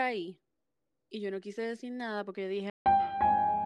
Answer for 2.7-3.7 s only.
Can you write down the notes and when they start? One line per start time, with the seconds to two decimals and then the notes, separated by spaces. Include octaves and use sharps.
2.86 G5
3.21 G#5